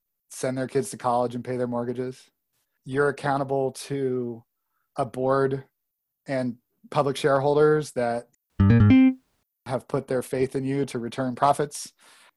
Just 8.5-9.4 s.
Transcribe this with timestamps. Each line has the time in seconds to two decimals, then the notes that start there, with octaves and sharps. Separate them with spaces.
8.60 G2
8.70 A#2
8.80 G#2
8.90 C4